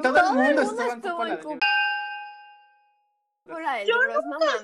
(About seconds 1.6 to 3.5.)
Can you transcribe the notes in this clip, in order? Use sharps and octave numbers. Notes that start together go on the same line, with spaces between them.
G#5 G6 F7